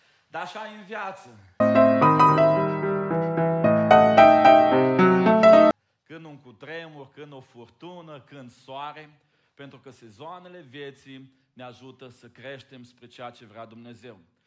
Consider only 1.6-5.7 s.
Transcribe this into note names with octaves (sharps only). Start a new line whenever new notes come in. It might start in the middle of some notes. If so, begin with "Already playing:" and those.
Already playing: A2 C4 D#5
C4 E5
D#3 B5 D#6
B5 D#6
D#3
E5
G3
G3
E3
E3
A2 D#5
A3 D#5 F#5
D#4 E5 G5
D#4 E5 G5
C3
F#3
A3
E5
D#4